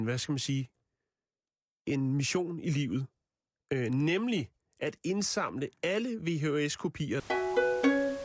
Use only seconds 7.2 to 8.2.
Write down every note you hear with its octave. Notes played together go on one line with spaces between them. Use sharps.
F#4 E5 G#5
B4
C#4 C#5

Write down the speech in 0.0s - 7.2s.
hvad skal man sige, en mission i livet. Øh, nemlig at indsamle alle VHS-kopier,